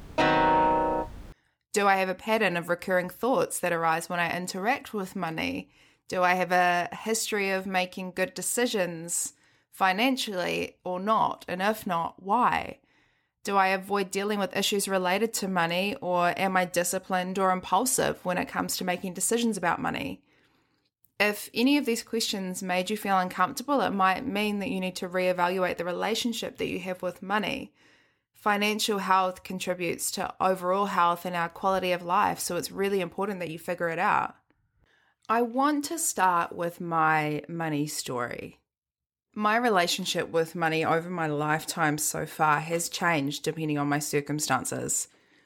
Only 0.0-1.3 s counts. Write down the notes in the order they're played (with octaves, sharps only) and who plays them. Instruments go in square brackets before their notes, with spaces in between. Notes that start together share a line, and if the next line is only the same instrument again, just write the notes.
[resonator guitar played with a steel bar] D#3 F#3 B3 C4 D#4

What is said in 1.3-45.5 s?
Do I have a pattern of recurring thoughts that arise when I interact with money? Do I have a history of making good decisions financially or not? And if not, why? Do I avoid dealing with issues related to money, or am I disciplined or impulsive when it comes to making decisions about money? If any of these questions made you feel uncomfortable, it might mean that you need to reevaluate the relationship that you have with money. Financial health contributes to overall health and our quality of life, so it's really important that you figure it out. I want to start with my money story. My relationship with money over my lifetime so far has changed depending on my circumstances.